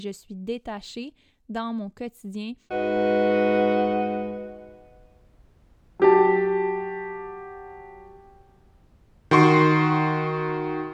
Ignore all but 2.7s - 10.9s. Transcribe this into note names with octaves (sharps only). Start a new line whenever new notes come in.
G#2 F#4 B4 D#5
F#3 G4 A5
D#3 F#4 C6 C#6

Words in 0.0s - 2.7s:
je suis détachée dans mon quotidien